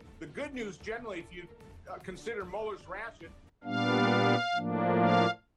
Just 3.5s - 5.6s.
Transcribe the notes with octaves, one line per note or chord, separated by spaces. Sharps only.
A#2 G3 B3 D4 F5
A2 F3 A#3 D4
F5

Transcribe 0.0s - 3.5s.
The good news, generally, if you uh, consider Muller's ratchet,